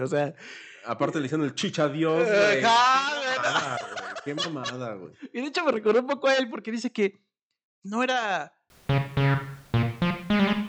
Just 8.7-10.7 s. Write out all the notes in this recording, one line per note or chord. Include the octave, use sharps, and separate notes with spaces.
C#3
C#3
A#2
F3
G#3
G3
G#3